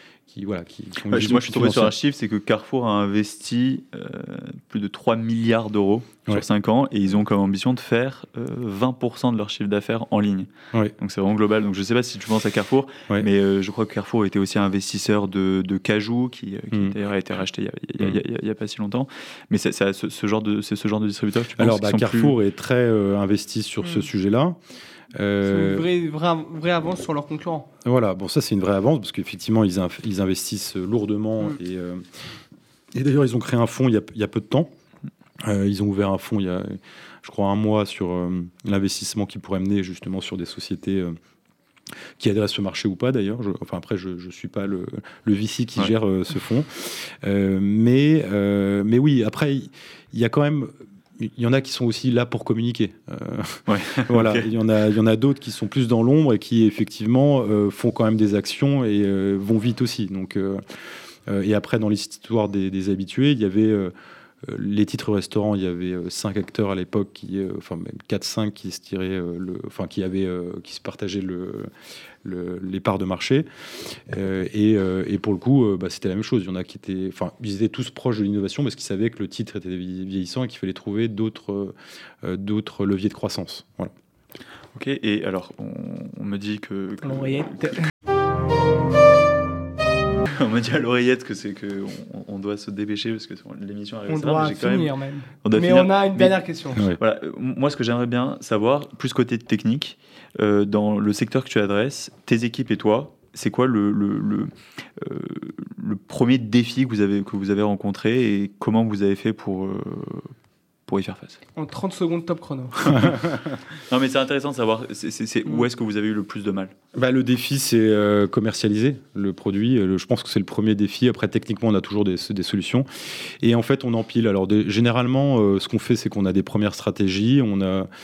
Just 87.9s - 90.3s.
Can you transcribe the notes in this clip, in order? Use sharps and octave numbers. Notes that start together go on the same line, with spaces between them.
F2 C3 D#3 G4
A#4
D5
D2 C3 G3 D#5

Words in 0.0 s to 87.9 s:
qui, voilà, qui, moi, je suis tombé sur un chiffre, c'est que Carrefour a investi euh, plus de 3 milliards d'euros sur 5 ans et ils ont comme ambition de faire 20% de leur chiffre d'affaires en ligne. Donc c'est vraiment global. Donc je ne sais pas si tu penses à Carrefour, mais je crois que Carrefour était aussi investisseur de, de Cajou, qui, qui mm. d'ailleurs a été racheté il n'y a, pas si longtemps. Mais c'est ce, genre de, ce genre de distributeur tu Alors bah, Carrefour est très investi sur ce mm. sujet-là. Euh, c'est une vraie, vraie, avance sur leurs concurrents. Voilà, bon, ça c'est une vraie avance parce qu'effectivement ils, ils, investissent lourdement mm. et, euh, et d'ailleurs ils ont créé un fonds il y a, il y a peu de temps. Euh, ils ont ouvert un fonds il y a, je crois, un mois sur l'investissement qui pourrait mener justement sur des sociétés qui adressent ce marché ou pas d'ailleurs. Enfin après, je ne suis pas le, le VC qui gère ce fonds. mais, mais oui, après, il y a quand même il y en a qui sont aussi là pour communiquer. Euh, voilà, il y en a, il y en a d'autres qui sont plus dans l'ombre et qui effectivement euh, font quand même des actions et euh, vont vite aussi. Donc, et après, dans l'histoire des, des, habitués, il y avait les titres restaurants. Il y avait cinq acteurs à l'époque, qui, enfin même 4-5 qui se tiraient, enfin qui avaient, qui se partageaient le, les parts de marché. Euh, euh, et, pour le coup, euh, bah, c'était la même chose. Il y en a qui étaient, enfin, ils étaient tous proches de l'innovation parce qu'ils savaient que le titre était vieillissant et qu'il fallait trouver d'autres, d'autres leviers de croissance. Voilà. Ok, et alors on, me dit que, l'oreillette.